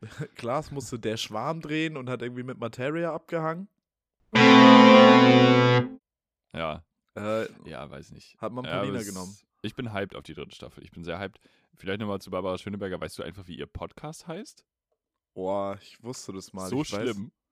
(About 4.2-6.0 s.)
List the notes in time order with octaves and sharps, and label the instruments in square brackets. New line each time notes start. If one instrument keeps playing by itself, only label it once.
[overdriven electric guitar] B2 [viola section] A3 C4